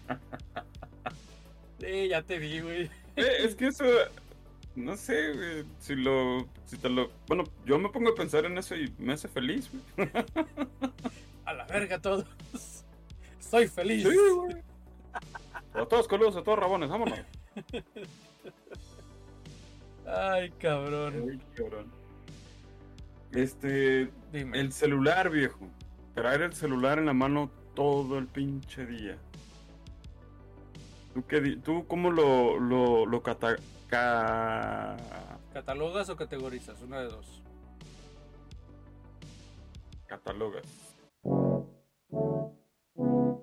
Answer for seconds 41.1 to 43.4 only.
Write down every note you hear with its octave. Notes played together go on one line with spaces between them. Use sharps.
F#1 E2 C#3
E2 D3 F#3 A3
C#2 C#3 E3 B3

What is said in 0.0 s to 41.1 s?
Sí, ya te vi, güey. Eh, es que eso. No sé, güey. Si lo. Si te lo. Bueno, yo me pongo a pensar en eso y me hace feliz, güey. A la verga todos. Soy feliz. Sí, güey. A todos coludos, a todos rabones, vámonos. Ay, cabrón. Ay, cabrón. Este. Dime. El celular, viejo. Traer el celular en la mano todo el pinche día. ¿Tú, qué di- tú cómo lo, lo, lo cata- ca- ¿Catalogas o categorizas? Una de dos. catalogas?